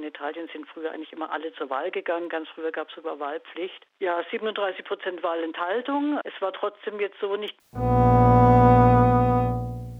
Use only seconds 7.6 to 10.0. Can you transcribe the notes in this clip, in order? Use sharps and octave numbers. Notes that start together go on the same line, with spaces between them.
A#1 B3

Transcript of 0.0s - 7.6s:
Italien sind früher eigentlich immer alle zur Wahl gegangen. Ganz früher gab es sogar Wahlpflicht. Ja, 37 Prozent Wahlenthaltung. Es war trotzdem jetzt so nicht